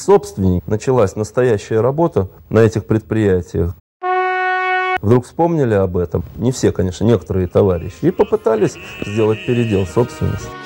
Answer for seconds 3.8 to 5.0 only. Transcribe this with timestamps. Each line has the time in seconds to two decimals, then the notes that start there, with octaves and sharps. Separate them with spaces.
4.04 F#4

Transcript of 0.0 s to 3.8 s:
собственники, началась настоящая работа на этих предприятиях.